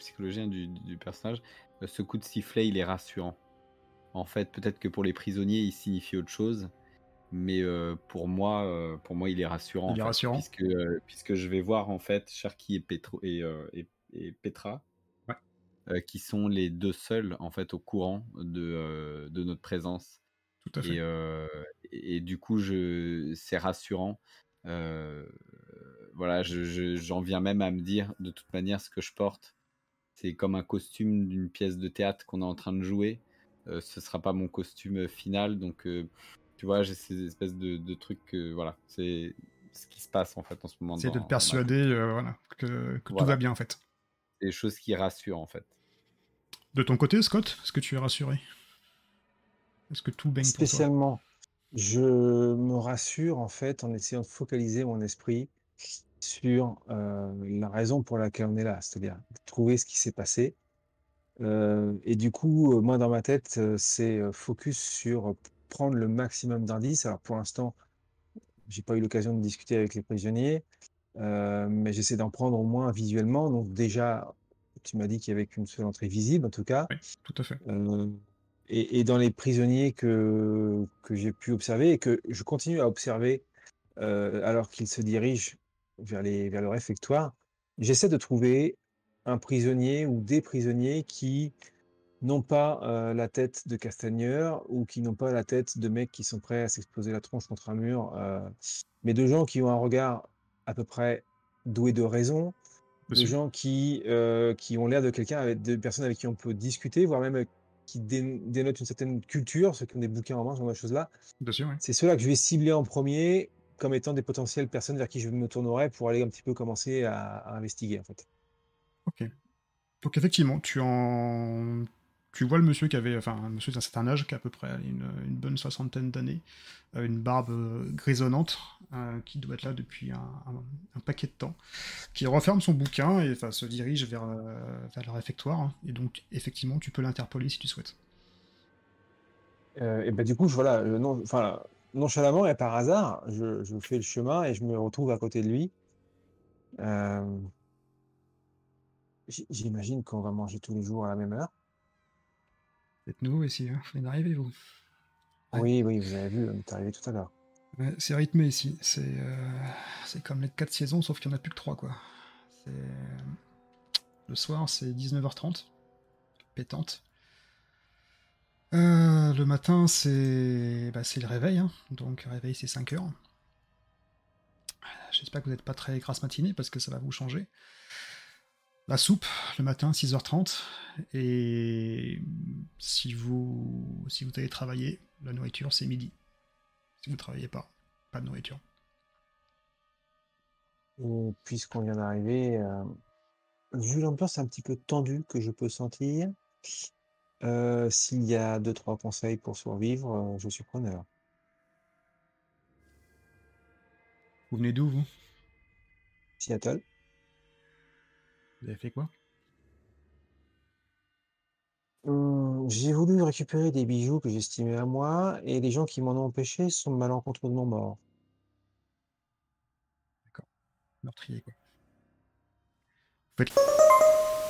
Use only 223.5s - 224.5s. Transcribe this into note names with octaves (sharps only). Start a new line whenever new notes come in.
C#5
D5
D#5
C6
D#5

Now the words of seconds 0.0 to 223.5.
psychologie hein, du, du, personnage, euh, ce coup de sifflet, il est rassurant. En fait, peut-être que pour les prisonniers, il signifie autre chose mais euh, pour moi, euh, pour moi, il est rassurant. Il est fait, rassurant. Puisque, euh, puisque je vais voir en fait Cherki et, Petro et, et, et, Petra, ouais. qui sont les deux seuls en fait au courant de, de notre présence. Tout à fait. Et, et du coup, je, c'est rassurant. voilà, j'en je, je, viens même à me dire, de toute manière, ce que je porte, c'est comme un costume d'une pièce de théâtre qu'on est en train de jouer. ce sera pas mon costume final, donc tu vois, j'ai ces espèces de, de trucs que, voilà, c'est ce qui se passe en fait en ce moment. C'est de te persuader euh, voilà, que, que voilà. tout va bien en fait. Des choses qui rassurent en fait. De ton côté, Scott, est-ce que tu es rassuré? Est-ce que tout baigne pour toi? Spécialement, je me rassure en fait en essayant de focaliser mon esprit sur euh, la raison pour laquelle on est là, c'est-à-dire trouver ce qui s'est passé. Euh, et du coup, moi dans ma tête, c'est focus sur prendre le maximum d'indices. Alors pour l'instant, j'ai pas eu l'occasion de discuter avec les prisonniers, euh, mais j'essaie d'en prendre au moins visuellement. Donc déjà, tu m'as dit qu'il y avait qu'une seule entrée visible, en tout cas. Oui, tout à fait. Euh, et, et, dans les prisonniers que que j'ai pu observer et que je continue à observer euh, alors qu'ils se dirigent vers les vers le réfectoire, j'essaie de trouver un prisonnier ou des prisonniers qui non pas euh, la tête de Castagneur ou qui n'ont pas la tête de mecs qui sont prêts à s'exploser la tronche contre un mur, euh, mais de gens qui ont un regard à peu près doué de raison, Monsieur. de gens qui euh, qui ont l'air de quelqu'un avec de personnes avec qui on peut discuter, voire même qui dé dénotent une certaine culture, ceux qui ont des bouquins en main, ce genre de choses-là. Oui. C'est ceux-là que je vais cibler en premier comme étant des potentielles personnes vers qui je me tournerai pour aller un petit peu commencer à, à investiguer en fait. Ok. Donc effectivement, tu en tu vois le monsieur qui avait, enfin, un monsieur d'un certain âge, qui a à peu près une, bonne soixantaine d'années, euh, une barbe euh, grisonnante, euh, qui doit être là depuis un, paquet de temps, qui referme son bouquin et se dirige vers, vers le réfectoire. Hein, et donc, effectivement, tu peux l'interpeller si tu souhaites. et ben du coup, je, voilà, non, enfin, nonchalamment et par hasard, je, je, fais le chemin et je me retrouve à côté de lui. J'imagine qu'on va manger tous les jours à la même heure. C'est nouveau ici, hein. vous venez d'arriver, vous. Ouais. Oui, oui, vous avez vu, on est arrivé tout à l'heure. Ouais, c'est rythmé ici, c'est euh, comme les quatre saisons, sauf qu'il n'y en a plus que trois, quoi. Le soir, c'est 19h30, pétante. Euh, le matin, c'est bah, le réveil, hein. donc réveil, c'est 5 heures. J'espère que vous n'êtes pas très grasse matinée, parce que ça va vous changer la soupe le matin 6h30 et si vous si vous allez travailler la nourriture c'est midi. Si vous travaillez pas pas de nourriture. Puisqu'on vient d'arriver euh, vu l'ambiance un petit peu tendue que je peux sentir. Euh, s'il y a deux trois conseils pour survivre euh, je suis preneur. Vous venez d'où, vous? Seattle. Vous avez fait quoi? Hum, J'ai voulu récupérer des bijoux que j'estimais à moi, et les gens qui m'en ont empêché sont malencontreusement morts. Meurtrier, quoi. Vous faites